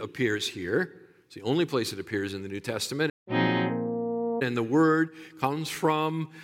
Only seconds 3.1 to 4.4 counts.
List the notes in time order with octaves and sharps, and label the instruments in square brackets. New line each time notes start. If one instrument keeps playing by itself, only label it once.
[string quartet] A#2 F3 C4 D#4 G#4 [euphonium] F#3
[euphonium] A#3